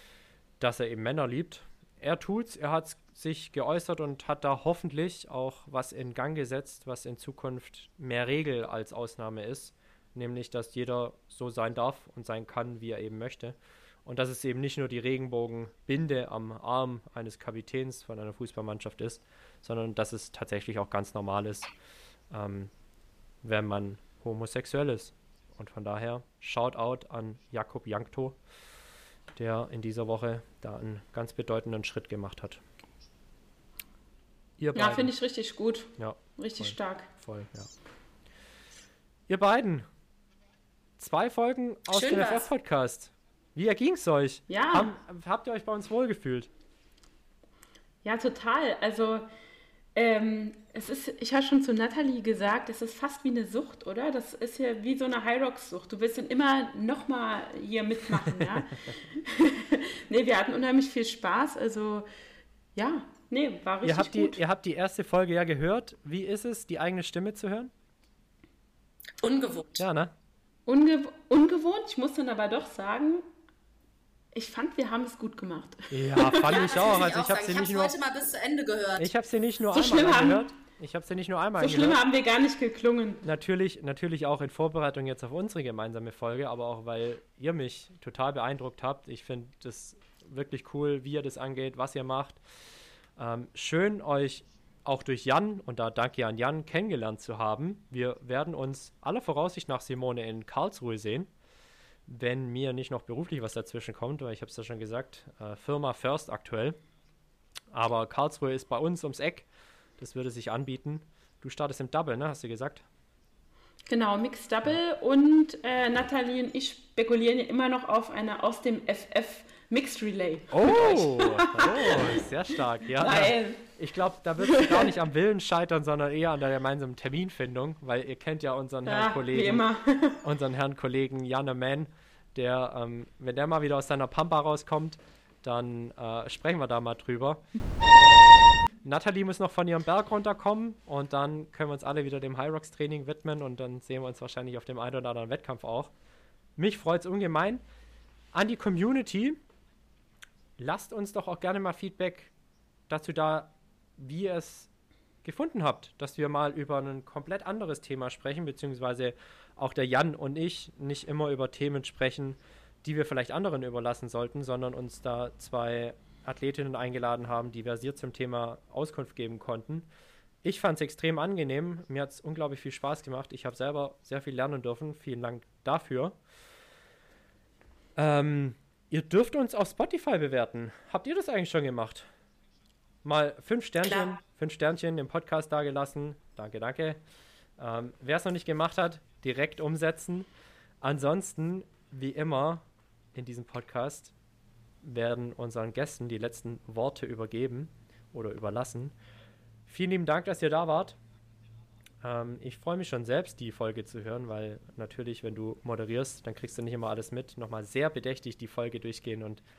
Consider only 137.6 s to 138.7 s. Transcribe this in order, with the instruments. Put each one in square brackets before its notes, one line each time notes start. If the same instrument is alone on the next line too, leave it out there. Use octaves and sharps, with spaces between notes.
[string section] A#5 A#6